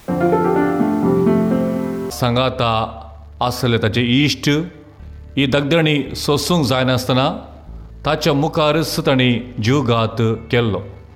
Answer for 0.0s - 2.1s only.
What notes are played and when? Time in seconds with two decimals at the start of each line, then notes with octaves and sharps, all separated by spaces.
0.08 F2 D3 C4
0.20 F4
0.32 A4
0.44 G4
0.56 D4
0.80 A3
1.03 F2 C3 G3
1.27 A3
1.51 C4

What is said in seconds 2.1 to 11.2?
सांगाता आसले ताचे इश्ट ही दगदणी सोसूंक जायनासतना ताच्या मुखारच तांणी जीवघात केल्लो